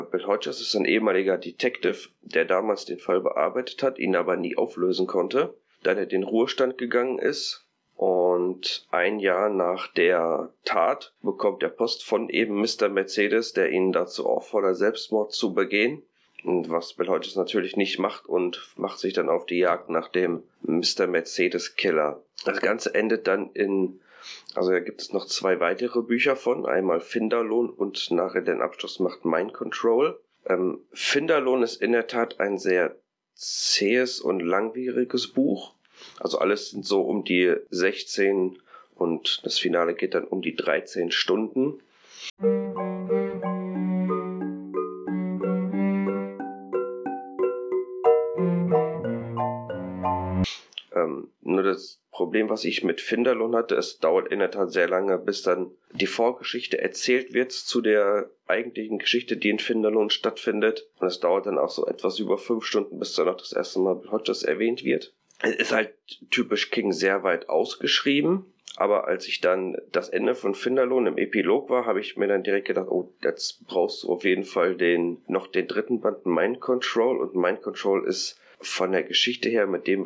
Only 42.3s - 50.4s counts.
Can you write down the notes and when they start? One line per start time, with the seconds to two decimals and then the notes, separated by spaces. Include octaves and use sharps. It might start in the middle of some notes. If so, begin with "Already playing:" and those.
42.42 G3 A#4
42.76 F#3 D5 G5 C6
43.09 G3 A#4
43.42 F#3 D5 G5 C6
43.75 D4
44.09 F#4 A4
44.41 D4
44.74 F#4 A4
45.08 F#3 D4
45.41 F#3 G4 B4
45.73 G3 D4
46.07 G4 B4
46.40 C#4
46.73 F#4 B4
47.06 C#4
47.39 F#4 B4
47.72 F#4
48.04 A#4 D#5 F#5 B5
48.38 F3 F#4
48.71 E3 A#4 D#5 F#5 B5
49.04 A#2 C5
49.37 D#5 F#5 A5 C6
49.70 F#2 C5
50.03 D#5 F#5 A5 C6